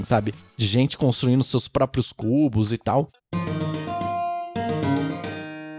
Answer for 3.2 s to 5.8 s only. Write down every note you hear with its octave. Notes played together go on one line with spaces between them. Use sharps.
F3
D#3
D#3
D#3
F4
F4
A#3
D#3
C#3
D#3
F3
D#3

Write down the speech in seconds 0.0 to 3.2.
sabe? De gente construindo seus próprios cubos e tal.